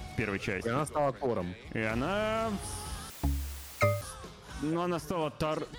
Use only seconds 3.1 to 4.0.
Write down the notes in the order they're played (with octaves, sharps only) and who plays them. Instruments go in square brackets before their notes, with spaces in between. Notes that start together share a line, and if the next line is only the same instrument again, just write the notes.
[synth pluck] C#2
G#2 D5 D#6 C7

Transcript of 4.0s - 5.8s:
Ну, она стала Тар...